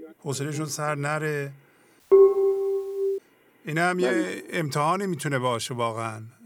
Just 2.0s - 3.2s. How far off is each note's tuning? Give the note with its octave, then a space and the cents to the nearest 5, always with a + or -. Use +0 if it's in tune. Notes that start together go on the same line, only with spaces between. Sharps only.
G4 -5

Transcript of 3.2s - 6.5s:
این هم یه امتحانی می‌تونه باشه واقعا.